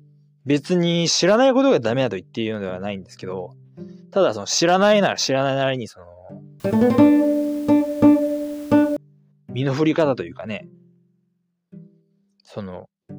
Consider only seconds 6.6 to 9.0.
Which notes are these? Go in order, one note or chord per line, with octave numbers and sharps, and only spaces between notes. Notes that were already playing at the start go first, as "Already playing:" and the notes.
G3
A3
B3
C4
D4
D4
D4
D4